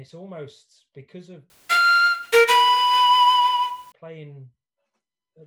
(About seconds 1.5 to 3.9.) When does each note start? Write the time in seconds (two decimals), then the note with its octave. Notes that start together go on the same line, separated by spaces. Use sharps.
1.70 F6
2.33 A#4
2.48 B5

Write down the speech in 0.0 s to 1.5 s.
it's almost because of